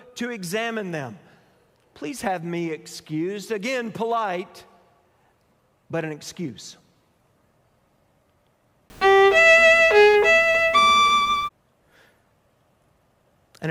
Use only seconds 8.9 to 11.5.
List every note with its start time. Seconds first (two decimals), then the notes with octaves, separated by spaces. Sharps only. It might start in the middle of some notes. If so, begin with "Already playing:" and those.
9.01 G4
9.34 E5
9.93 G#4
10.25 E5
10.74 D6